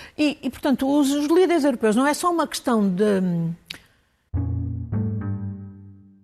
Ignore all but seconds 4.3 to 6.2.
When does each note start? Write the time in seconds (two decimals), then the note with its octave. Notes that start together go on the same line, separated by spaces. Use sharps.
4.34 F2 A#2 C#4
4.92 G#2 G3 A3
5.21 G2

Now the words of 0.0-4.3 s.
E, e portanto, os, os líderes europeus não é só uma questão de eh,